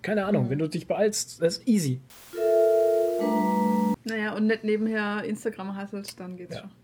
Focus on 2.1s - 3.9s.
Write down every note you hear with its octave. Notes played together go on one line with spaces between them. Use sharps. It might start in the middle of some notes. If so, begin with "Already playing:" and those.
F4 A4 A#4 E5
G3 A3 D4 B4 A#5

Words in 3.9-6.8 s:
Naja, und nicht nebenher Instagram hasselst, dann geht's Ja, schon.